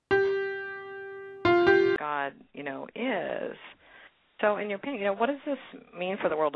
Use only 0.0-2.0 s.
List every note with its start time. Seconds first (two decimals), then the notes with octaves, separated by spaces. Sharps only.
0.11 G4
1.45 F4
1.67 G4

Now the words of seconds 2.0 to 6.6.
God, you know, is. So, in your opinion, you know, what does this mean for the world